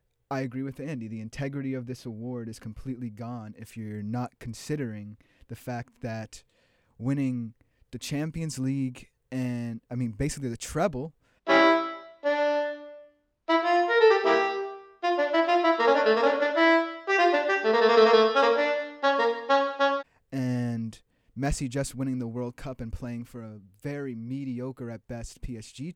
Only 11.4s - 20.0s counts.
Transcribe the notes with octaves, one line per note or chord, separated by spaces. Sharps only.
G3 C#4 E4
D4
E4
F4
A#4
A4
G4
A#3 E4 G4
F4
D4
E4
F4
E4
A#3
C#4
D4
A3
A#3
C#4
D4
D4
E4
G4
F4
D4
G4
A3
A#3
A3
A#3
A3
A#3
A3
C#4
A#3
D4
C#4
A#3
C#4
C#4